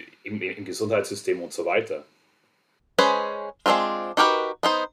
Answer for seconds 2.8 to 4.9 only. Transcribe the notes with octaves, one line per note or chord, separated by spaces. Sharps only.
G#3 C#4 G#4 B4 C5
G#3 A#3 C4 D4 F4
D#4 F#4 G4 A#4 B4
B3 D#4 C5